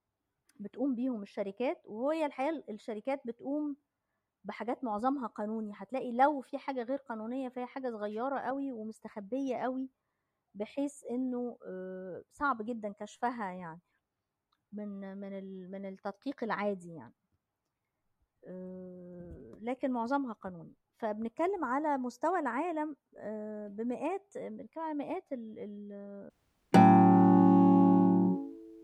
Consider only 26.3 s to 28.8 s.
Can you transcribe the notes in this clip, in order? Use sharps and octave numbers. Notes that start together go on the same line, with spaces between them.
A2 F#3 C#4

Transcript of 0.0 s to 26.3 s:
بتقوم بيهم الشركات وهي الحقيقة الشركات بتقوم بحاجات معظمها قانوني. هتلاقي لو في حاجة غير قانونية فهي حاجة صغيرة قوي ومستخبية قوي بحيث إنه آه، صعب جدا كشفها يعني من من من التدقيق العادي يعني. آه، لكن معظمها قانوني. فبنتكلم على مستوى العالم آه، بمئات بنتكلم على مئات ال- ال-